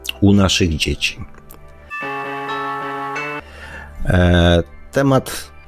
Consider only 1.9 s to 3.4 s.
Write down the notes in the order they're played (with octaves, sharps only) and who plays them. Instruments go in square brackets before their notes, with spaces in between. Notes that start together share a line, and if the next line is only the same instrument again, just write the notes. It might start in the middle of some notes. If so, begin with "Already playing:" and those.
Already playing: [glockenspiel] D6 A6 E7
[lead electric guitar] C#3
C#3
[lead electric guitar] C#3 [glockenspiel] A5 C#6 E6 A6
[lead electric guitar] C#3
[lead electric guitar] D3 [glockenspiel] F#6 C#7 E7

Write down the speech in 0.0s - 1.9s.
u naszych dzieci.